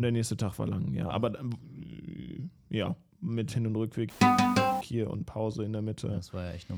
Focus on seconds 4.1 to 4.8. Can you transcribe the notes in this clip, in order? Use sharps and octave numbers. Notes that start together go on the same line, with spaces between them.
B3
B3
C4